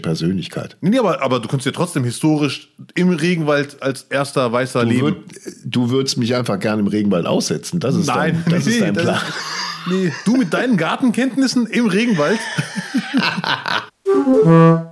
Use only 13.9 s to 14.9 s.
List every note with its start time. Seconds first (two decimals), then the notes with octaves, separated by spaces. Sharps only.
14.06 G4
14.16 C#4
14.25 C4
14.34 A4
14.44 E3